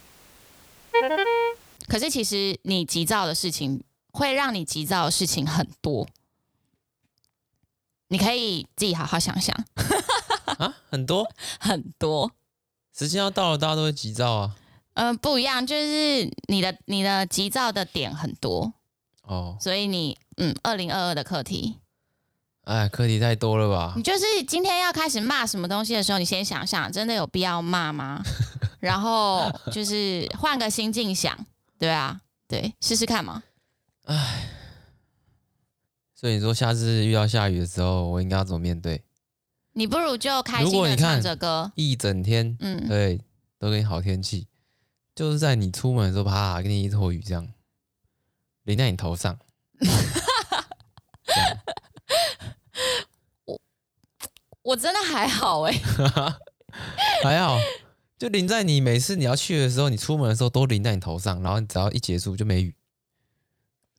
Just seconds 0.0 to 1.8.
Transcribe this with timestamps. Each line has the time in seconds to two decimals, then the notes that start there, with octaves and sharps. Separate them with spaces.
0.94 A#4
1.02 C4
1.09 D#4
1.17 G4
1.25 A#4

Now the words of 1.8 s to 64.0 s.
可是其实你急躁的事情，会让你急躁的事情很多。你可以自己好好想想啊，很多 很多，时间要到了，大家都会急躁啊。嗯、呃，不一样，就是你的你的急躁的点很多哦，所以你嗯，二零二二的课题，哎，课题太多了吧？你就是今天要开始骂什么东西的时候，你先想想，真的有必要骂吗？然后就是换个心境想，对啊，对，试试看嘛。哎。所以你说下次遇到下雨的时候，我应该要怎么面对？你不如就开心的唱着歌，一整天，嗯，对，都给你好天气，就是在你出门的时候，啪，给你一坨雨这样淋在你头上。样我我真的还好哎、欸，还好，就淋在你每次你要去的时候，你出门的时候都淋在你头上，然后你只要一结束就没雨，